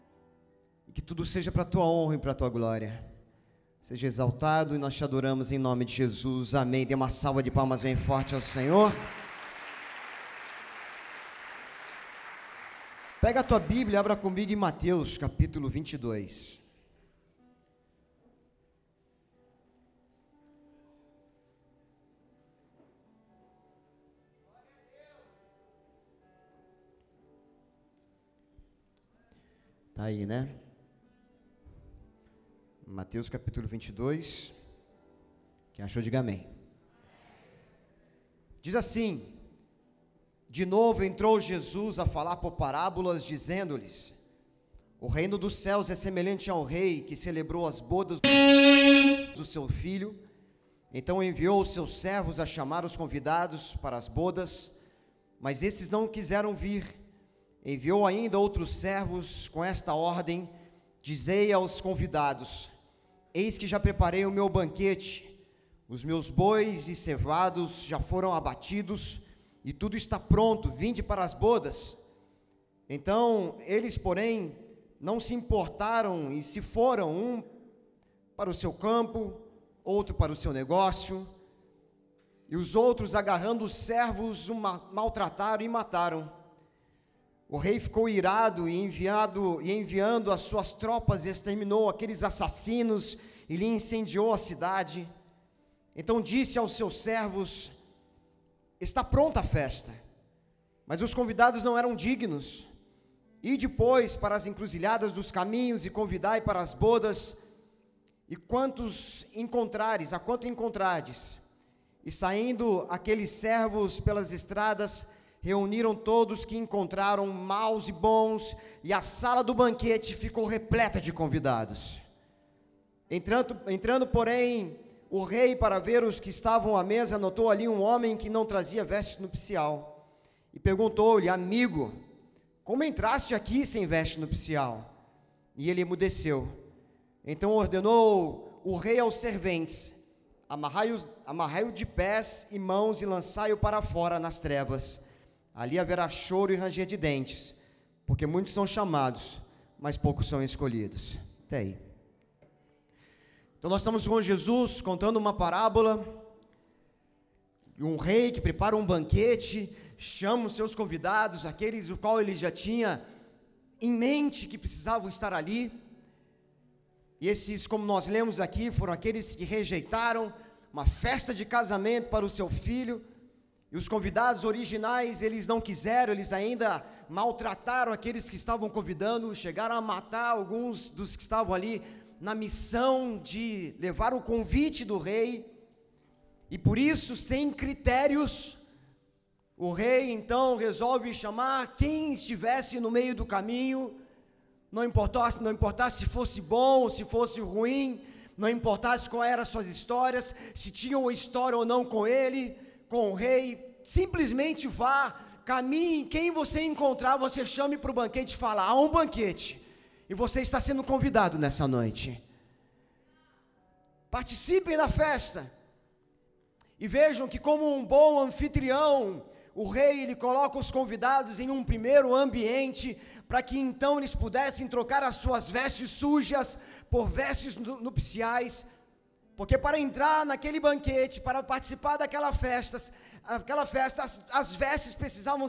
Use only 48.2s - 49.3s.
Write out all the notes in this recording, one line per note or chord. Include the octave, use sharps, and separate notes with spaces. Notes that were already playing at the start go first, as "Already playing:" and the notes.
C#4